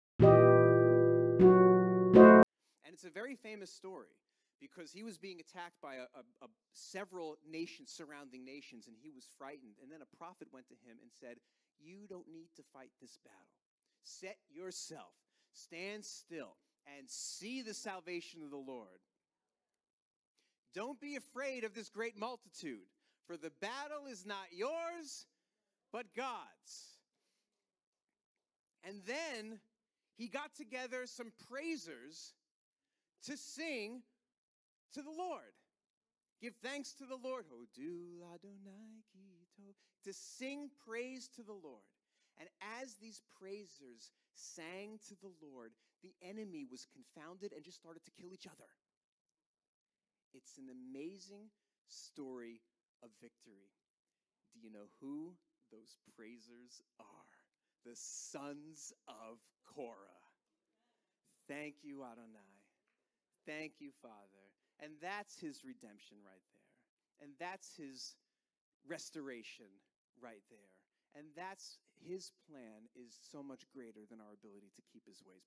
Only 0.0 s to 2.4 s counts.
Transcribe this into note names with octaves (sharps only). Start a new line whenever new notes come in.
A#2 E3 G4 D#5
F#3 F#4
A3 E4 F#4 C5 D#5